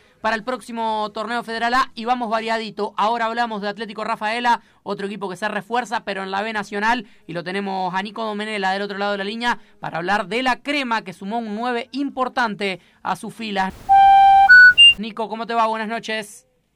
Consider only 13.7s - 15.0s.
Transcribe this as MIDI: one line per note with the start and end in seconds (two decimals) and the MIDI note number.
13.89 14.46 79
14.49 14.68 90
14.78 14.89 101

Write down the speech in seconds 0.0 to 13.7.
para el próximo torneo federal A. Y vamos variadito. Ahora hablamos de Atlético Rafaela, otro equipo que se refuerza, pero en la B Nacional. Y lo tenemos a Nico Domenela del otro lado de la línea para hablar de la crema, que sumó un 9 importante a sus filas.